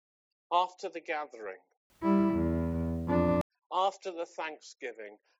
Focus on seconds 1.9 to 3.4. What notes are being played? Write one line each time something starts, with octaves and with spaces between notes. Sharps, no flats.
G3 E4
E2
F2 D4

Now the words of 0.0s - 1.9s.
After the gathering,